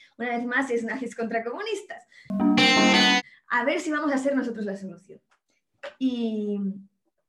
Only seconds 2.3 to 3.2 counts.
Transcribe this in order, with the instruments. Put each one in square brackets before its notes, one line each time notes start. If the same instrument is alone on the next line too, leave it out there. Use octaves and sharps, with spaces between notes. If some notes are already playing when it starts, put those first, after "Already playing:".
Already playing: [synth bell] G3
A#3 D4
[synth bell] D3 [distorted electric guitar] C4
[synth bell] G3 A#3 C#4 E4
[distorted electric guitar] B3 [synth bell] C#4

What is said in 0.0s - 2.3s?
una vez más, es nazis contra comunistas.